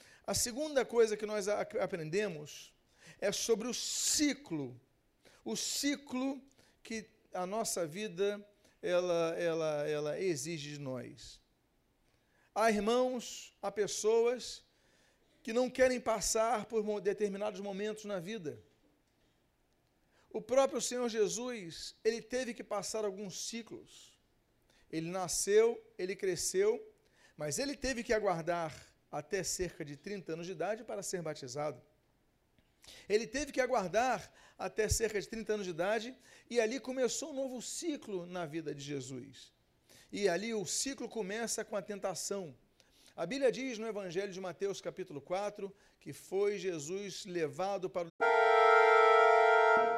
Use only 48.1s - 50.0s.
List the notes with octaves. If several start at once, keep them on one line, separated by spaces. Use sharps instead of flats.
A4 A#4 E5 F5 G5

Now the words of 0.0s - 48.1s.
A segunda coisa que nós aprendemos é sobre o ciclo, o ciclo que a nossa vida ela, ela, ela exige de nós. Há irmãos, há pessoas que não querem passar por determinados momentos na vida. O próprio Senhor Jesus, ele teve que passar alguns ciclos. Ele nasceu, ele cresceu, mas ele teve que aguardar até cerca de 30 anos de idade para ser batizado. Ele teve que aguardar até cerca de 30 anos de idade e ali começou um novo ciclo na vida de Jesus. E ali o ciclo começa com a tentação. A Bíblia diz no Evangelho de Mateus, capítulo 4, que foi Jesus levado para o